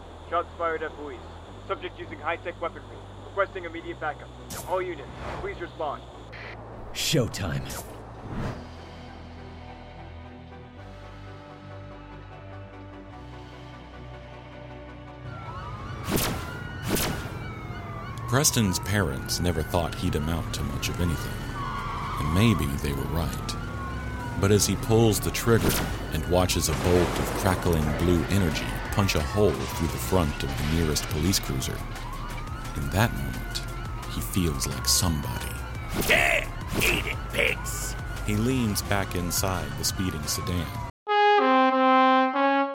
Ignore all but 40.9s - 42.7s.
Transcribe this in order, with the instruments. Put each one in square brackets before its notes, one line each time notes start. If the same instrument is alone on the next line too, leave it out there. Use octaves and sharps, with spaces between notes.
[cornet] G#4
C4
C4
C#4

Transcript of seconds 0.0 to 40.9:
Shots fired at police. Subject using high tech weaponry. Requesting immediate backup. All units, please respond. Showtime. Preston's parents never thought he'd amount to much of anything, and maybe they were right. But as he pulls the trigger and watches a bolt of crackling blue energy punch a hole through the front of the nearest police cruiser, in that moment, he feels like somebody. Yeah! Eat it, pigs! He leans back inside the speeding sedan,